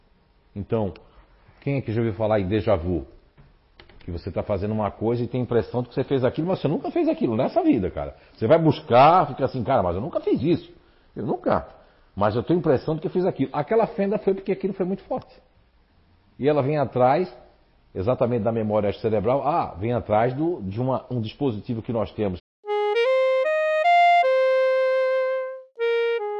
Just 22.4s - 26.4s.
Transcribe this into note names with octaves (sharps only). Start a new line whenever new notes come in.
G#4
A#4
C5
D#5
F5
C5
A#4
G#4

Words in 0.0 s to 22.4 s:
Então, quem é que já ouviu falar em déjà vu? Que você está fazendo uma coisa e tem a impressão de que você fez aquilo, mas você nunca fez aquilo nessa vida, cara. Você vai buscar, fica assim, cara, mas eu nunca fiz isso. Eu nunca. Mas eu tenho a impressão de que eu fiz aquilo. Aquela fenda foi porque aquilo foi muito forte. E ela vem atrás exatamente da memória cerebral, ah, vem atrás do, de uma, um dispositivo que nós temos,